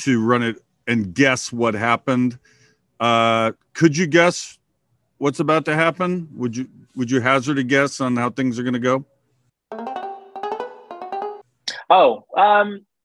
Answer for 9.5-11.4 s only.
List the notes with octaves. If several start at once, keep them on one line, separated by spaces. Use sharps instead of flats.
A3
A#3
C4
F#4
G4
G4
G#4
A4
B4
F4
F#4
G4
G#4